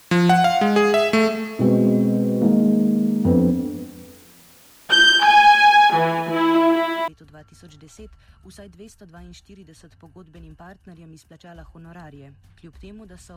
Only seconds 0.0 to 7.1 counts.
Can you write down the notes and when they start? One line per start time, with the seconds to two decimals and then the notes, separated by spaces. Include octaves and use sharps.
0.11 F3
0.29 F#5
0.44 F5
0.61 G#3
0.76 G#4
0.94 E5
1.13 A3
1.59 B2 G#3 C4
2.41 D#3 G#3 A#3
3.25 F2 B3 C4 D4
4.91 G6
5.25 G#5
5.96 E3
6.31 E4
6.69 E4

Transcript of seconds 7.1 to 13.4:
letu 2010 vsaj 242 pogodbenim partnerjem izplačala honorarje, kljub temu, da so